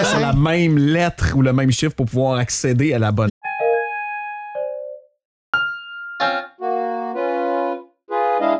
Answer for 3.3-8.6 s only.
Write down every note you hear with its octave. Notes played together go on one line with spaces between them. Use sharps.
G5 G#5 A6
A#4 D#5 F5
G#6
C5 D5
F6
C4 C#4 F4
A#3 F#4
C#4 F4 B4
F4 G#4 B4
G#3 D4 E4 D#5 F5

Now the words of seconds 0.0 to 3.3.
euh, sur la même lettre ou le même chiffre pour pouvoir accéder à la bonne